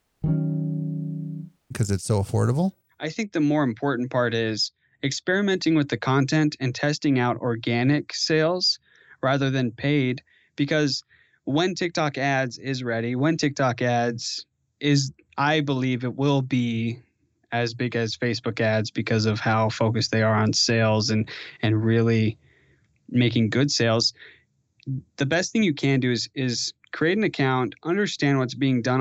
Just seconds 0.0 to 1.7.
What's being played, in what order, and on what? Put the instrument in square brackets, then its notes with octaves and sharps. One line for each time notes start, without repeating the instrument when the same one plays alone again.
[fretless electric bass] D#3 F#3 C#4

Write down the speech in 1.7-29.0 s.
because it's so affordable? I think the more important part is experimenting with the content and testing out organic sales rather than paid because when TikTok ads is ready, when TikTok ads is I believe it will be as big as Facebook ads because of how focused they are on sales and and really making good sales. The best thing you can do is is create an account, understand what's being done